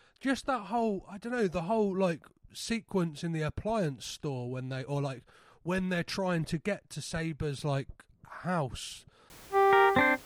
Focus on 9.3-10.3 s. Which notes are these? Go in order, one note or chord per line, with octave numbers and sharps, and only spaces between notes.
G4
A#4
C4 D4 C5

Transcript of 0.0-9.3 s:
just that whole, I don't know, the whole like sequence in the appliance store when they, or like when they're trying to get to Saber's like house,